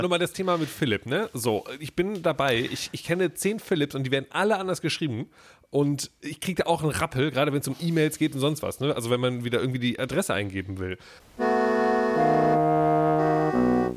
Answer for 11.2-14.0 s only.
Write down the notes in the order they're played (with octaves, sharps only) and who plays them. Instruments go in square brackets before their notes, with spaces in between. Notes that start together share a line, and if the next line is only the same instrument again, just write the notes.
[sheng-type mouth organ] A3 B3 F#4
[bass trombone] D#3 [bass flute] F5
[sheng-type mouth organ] F#4 G4
[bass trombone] B1 [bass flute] B3